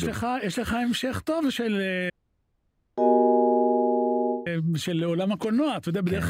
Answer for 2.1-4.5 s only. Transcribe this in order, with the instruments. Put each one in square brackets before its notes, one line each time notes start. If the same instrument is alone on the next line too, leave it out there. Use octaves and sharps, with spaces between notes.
[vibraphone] B3 F#4 G4 A#4 D#5 G#5